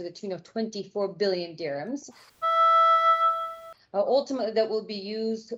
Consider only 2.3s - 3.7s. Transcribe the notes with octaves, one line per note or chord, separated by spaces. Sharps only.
E5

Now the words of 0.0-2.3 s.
to the tune of 24 billion dirhams.